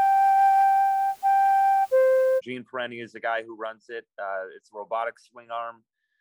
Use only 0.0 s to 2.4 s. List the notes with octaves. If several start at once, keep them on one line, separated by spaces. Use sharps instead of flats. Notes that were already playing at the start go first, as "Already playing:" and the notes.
Already playing: G5
G5
C5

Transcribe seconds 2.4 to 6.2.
Gene Parente is the guy who runs it. Uh, it's a robotic swing arm,